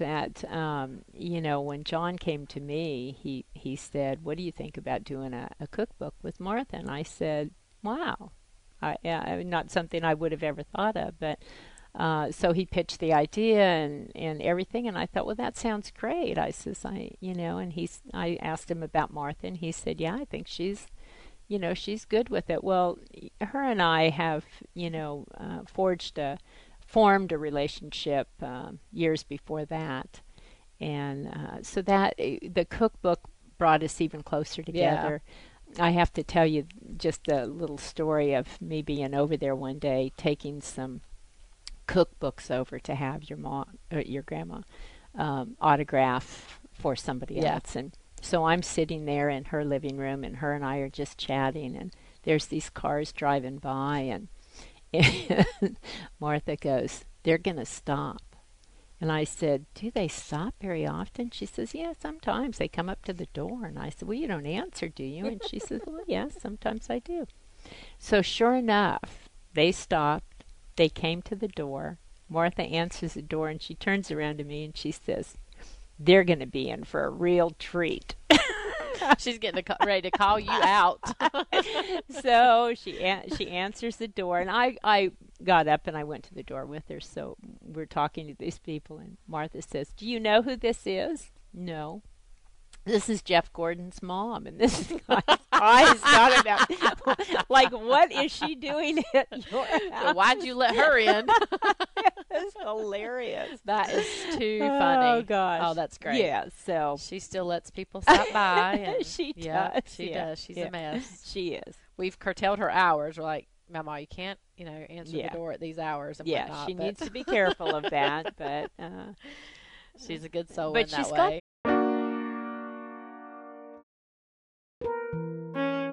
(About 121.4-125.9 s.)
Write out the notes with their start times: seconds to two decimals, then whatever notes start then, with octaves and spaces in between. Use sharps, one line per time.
121.65 A#3 D4 F#4
124.81 A#4 B4
125.13 E3
125.55 C#4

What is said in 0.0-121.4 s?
that um, you know when John came to me, he he said, "What do you think about doing a, a cookbook with Martha?" And I said, "Wow, I, yeah, not something I would have ever thought of." But uh, so he pitched the idea and, and everything, and I thought, well, that sounds great. I says, I you know, and he's I asked him about Martha, and he said, yeah, I think she's you know she's good with it. Well her and i have you know uh, forged a formed a relationship um, years before that. And uh, so that uh, the cookbook brought us even closer together. I have to tell you just a little story of me being over there one day taking some cookbooks over to have your mom or your grandma um, autograph for somebody Yeah. else and so I'm sitting there in her living room, and her and I are just chatting, and there's these cars driving by, and, and Martha goes, "They're going to stop." And I said, "Do they stop very often?" She says, "Yeah, sometimes they come up to the door." And I said, "Well, you don't answer, do you?" And she says, "Well, yes, sometimes I do." So sure enough, they stopped. They came to the door. Martha answers the door, and she turns around to me and she says, "They're going to be in for a real treat." She's getting ready to call you out. so she an- she answers the door, and I I got up and I went to the door with her. So we're talking to these people, and Martha says, "Do you know who this is?" No. This is Jeff Gordon's mom, and this is eyes got about like, what is she doing at your house? Why'd you let her in? That's hilarious. that is too funny. Oh gosh. Oh, that's great. Yeah. So She still lets people stop by. She yeah, does, She yeah, does. She's yeah. a mess. she is. We've curtailed her hours. We're like, Mama, you can't, you know, answer Yeah. the door at these hours. And Yeah, whatnot, she needs to be careful of that, but uh, She's a good soul. but in that she's way. got